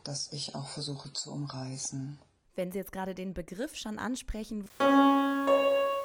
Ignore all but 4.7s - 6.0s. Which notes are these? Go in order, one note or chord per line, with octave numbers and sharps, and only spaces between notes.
C#4
C#5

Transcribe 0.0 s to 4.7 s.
das ich auch versuche zu umreißen. Wenn Sie jetzt gerade den Begriff schon ansprechen,